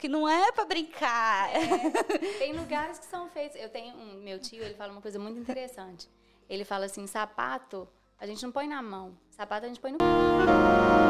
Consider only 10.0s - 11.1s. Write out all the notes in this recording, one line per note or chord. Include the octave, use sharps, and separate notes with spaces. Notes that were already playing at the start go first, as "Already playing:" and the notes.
Already playing: D#3 A#3 F4
F#4
G#2 F#3 A#3 D#4 F4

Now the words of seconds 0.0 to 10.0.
que não é para brincar. É, tem lugares que são feitos. Eu tenho um meu tio, ele fala uma coisa muito interessante. Ele fala assim, sapato a gente não põe na mão, sapato a gente põe no